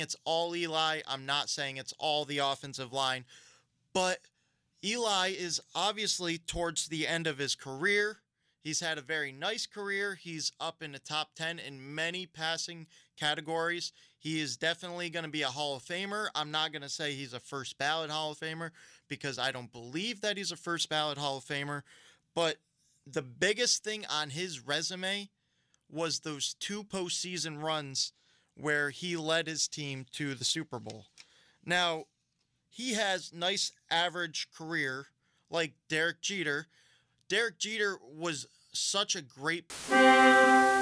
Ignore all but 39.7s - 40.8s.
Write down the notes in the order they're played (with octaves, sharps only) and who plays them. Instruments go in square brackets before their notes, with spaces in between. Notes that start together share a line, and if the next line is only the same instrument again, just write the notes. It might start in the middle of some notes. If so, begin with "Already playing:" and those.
[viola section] C4 [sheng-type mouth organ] G4